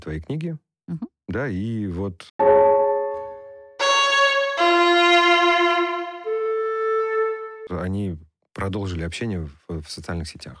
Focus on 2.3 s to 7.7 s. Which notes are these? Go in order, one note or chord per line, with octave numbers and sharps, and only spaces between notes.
G#4 C#5 A5
C#5
F4
A4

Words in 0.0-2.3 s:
твои книги, угу. да, и вот